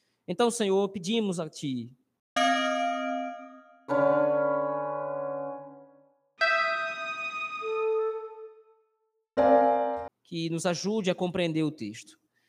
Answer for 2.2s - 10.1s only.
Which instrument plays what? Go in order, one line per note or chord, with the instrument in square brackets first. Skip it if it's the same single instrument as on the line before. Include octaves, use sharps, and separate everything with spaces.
[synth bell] C4 D#5 F5 D#6 F6 D7
[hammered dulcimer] D3 C#4 B4 C#5
[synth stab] E5 [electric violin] D#6 [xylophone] G6
[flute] A4
[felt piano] C4 A#4 D5 F5 G#5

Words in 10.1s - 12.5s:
que nos ajude a compreender o texto.